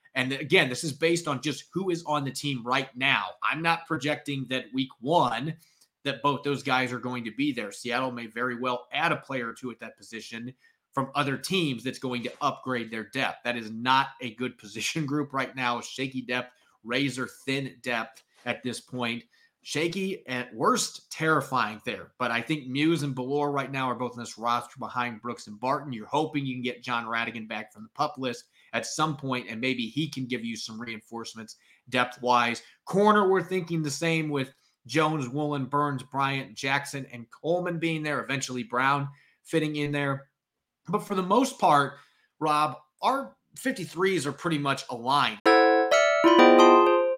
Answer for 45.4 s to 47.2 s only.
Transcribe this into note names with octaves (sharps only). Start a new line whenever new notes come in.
E4 A4 C5 F#5 E6 G#6
D5 E5 E6 F6 C#7
E4 F4 D5 B5
B3 E4 G#4 C5 D#5 G5
F4 G#4 A5 C6
C5